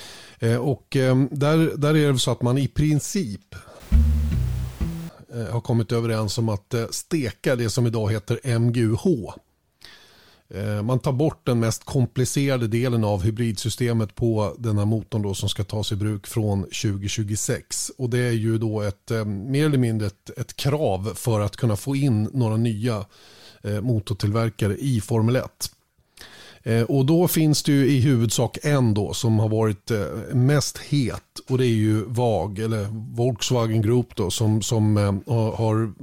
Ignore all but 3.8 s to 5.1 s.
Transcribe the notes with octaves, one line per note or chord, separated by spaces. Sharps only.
D2 A#3
B1 F#2
E3 E4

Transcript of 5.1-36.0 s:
Eh, har kommit överens om att eh, steka det som idag heter MGUH. Eh, man tar bort den mest komplicerade delen av hybridsystemet på den här motorn då som ska tas i bruk från 2026. Och det är ju då ett mer eller mindre ett, ett krav för att kunna få in några nya motortillverkare i Formel 1. Eh, och då finns det ju i huvudsak en då som har varit eh, mest het och det är ju VAG eller Volkswagen Group då som, som eh, har